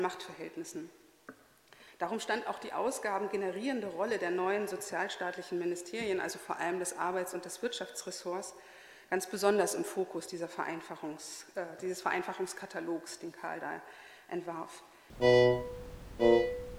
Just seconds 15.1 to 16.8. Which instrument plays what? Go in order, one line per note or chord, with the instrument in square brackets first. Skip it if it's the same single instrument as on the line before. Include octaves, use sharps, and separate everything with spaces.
[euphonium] B2 [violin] B4
[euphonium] A#2 [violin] B4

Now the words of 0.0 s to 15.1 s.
Machtverhältnissen. Darum stand auch die ausgabengenerierende Rolle der neuen sozialstaatlichen Ministerien, also vor allem des Arbeits- und des Wirtschaftsressorts, ganz besonders im Fokus Vereinfachungs, äh, dieses Vereinfachungskatalogs, den Karl da entwarf.